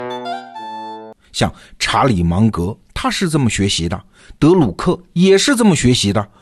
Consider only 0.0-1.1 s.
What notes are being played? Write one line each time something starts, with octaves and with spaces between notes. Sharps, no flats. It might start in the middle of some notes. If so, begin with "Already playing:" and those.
Already playing: B2
A5
F5
G5
A2 A5